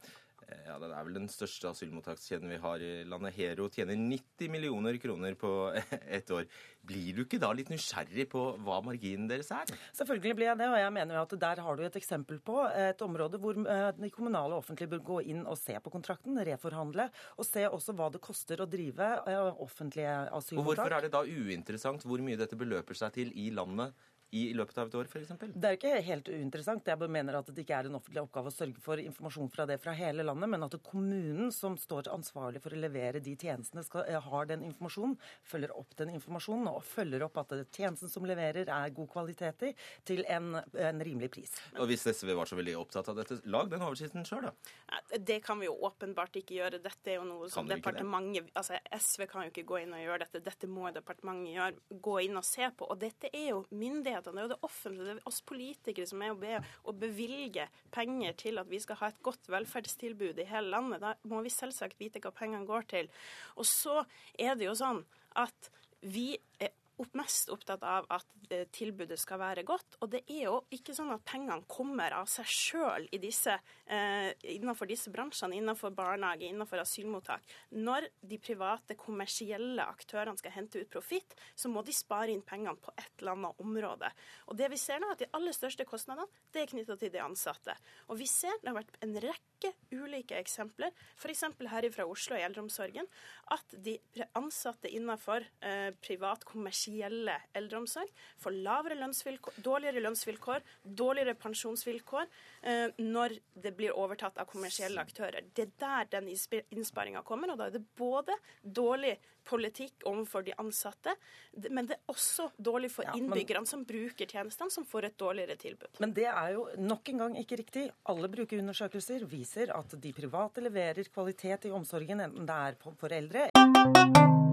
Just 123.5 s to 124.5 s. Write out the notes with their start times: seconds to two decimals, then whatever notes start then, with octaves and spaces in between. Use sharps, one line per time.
123.55 C4 G4
123.75 G4
123.85 C3
123.95 F#4
124.15 D#3 D4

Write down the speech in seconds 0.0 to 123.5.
ja, Det er vel den største asylmottakskjeden vi har i landet. Hero tjener 90 millioner kroner på ett år. Blir du ikke da litt nysgjerrig på hva marginen deres er? Selvfølgelig blir jeg det, og jeg mener jo at der har du et eksempel på et område hvor eh, de kommunale og offentlige bør gå inn og se på kontrakten, reforhandle, og se også hva det koster å drive eh, offentlige asylmottak. Og Hvorfor er det da uinteressant hvor mye dette beløper seg til i landet i løpet av et år, f.eks.? Det er ikke helt uinteressant. Jeg mener at det ikke er en offentlig oppgave å sørge for informasjon fra det fra hele landet, men at kommunen som står ansvarlig for å levere de tjenestene, skal, eh, har den informasjonen, følger opp den informasjonen og følger opp at tjenesten som leverer, er god kvalitet i, til en, en rimelig pris. Og Hvis SV var så veldig opptatt av dette, lag den oversikten sjøl, da. Det kan vi jo åpenbart ikke gjøre. Dette er jo noe som departementet altså SV kan jo ikke gå inn og gjøre dette. Dette må departementet gjøre, gå inn og se på. Og dette er jo myndighet myndighetene, det er jo det offentlige, det er oss politikere som er å be å bevilge penger til at vi skal ha et godt velferdstilbud i hele landet. Da må vi selvsagt vite hva pengene går til. Og så er det jo sånn at vi er mest opptatt av at tilbudet skal være godt. Og det er jo ikke sånn at pengene kommer av seg sjøl eh, innenfor disse bransjene, innenfor barnehage, innenfor asylmottak. Når de private kommersielle aktørene skal hente ut profitt, så må de spare inn pengene på et eller annet område. Og det vi ser nå, at de aller største kostnadene det er knytta til de ansatte. Og vi ser det har vært en rekke ulike eksempler, f.eks. her fra Oslo i eldreomsorgen, at de ansatte innenfor eh, privat kommersielle eldreomsorg får lavere lønnsvilkår, dårligere lønnsvilkår, dårligere pensjonsvilkår eh, når det blir overtatt av kommersielle aktører. Det er der den innsparinga kommer. og Da er det både dårlig politikk overfor de ansatte, men det er også dårlig for innbyggerne som bruker tjenestene, som får et dårligere tilbud. Men det er jo nok en gang ikke riktig. Alle brukerundersøkelser viser at de private leverer kvalitet i omsorgen, enten det er for eldre